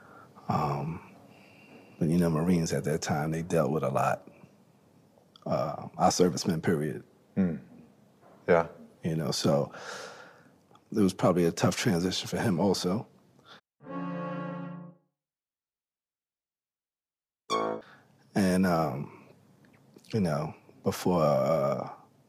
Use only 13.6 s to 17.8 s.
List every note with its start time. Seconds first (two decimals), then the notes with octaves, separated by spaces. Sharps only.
13.83 D3 F3 C#4
17.50 A1 A4 C#6 D6